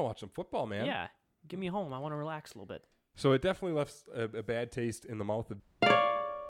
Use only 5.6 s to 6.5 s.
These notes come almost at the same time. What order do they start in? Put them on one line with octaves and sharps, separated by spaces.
F5 D5 C#5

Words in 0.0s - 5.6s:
watch some football, man. yeah. Give me home. I want to relax a little bit. So it definitely left a, a bad taste in the mouth of